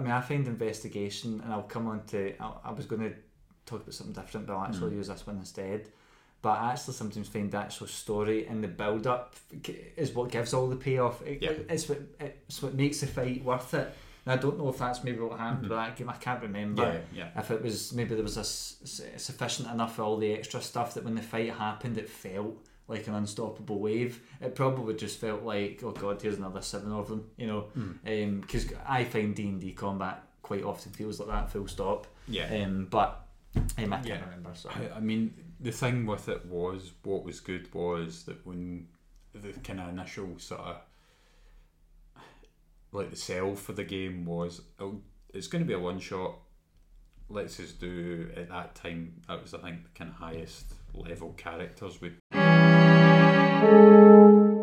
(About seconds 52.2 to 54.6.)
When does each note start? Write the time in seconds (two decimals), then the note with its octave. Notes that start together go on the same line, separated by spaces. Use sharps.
52.33 E3 G3 C#4
53.61 G#3 A4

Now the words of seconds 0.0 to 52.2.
I mean, I find investigation, and I'll come on to. I, I was going to talk about something different, but I'll actually Mm. use this one instead. But I actually sometimes find the actual story and the build up is what gives all the payoff. It, Yeah. It's what it's what makes the fight worth it. And I don't know if that's maybe what happened Mhm. with that game. I can't remember Yeah, yeah. if it was maybe there was a, sufficient enough of all the extra stuff that when the fight happened it felt like an unstoppable wave it probably just felt like oh god here's another seven of them you know Mm. because I find D&D combat quite often feels like that full stop Yeah. um, but um, I can't Yeah. remember so I, I mean, the thing with it was what was good was that when the kind of initial sort of like the sell for the game was oh, it's going to be a one shot. Let's just do at that time. That was I think the kind of highest level characters we'd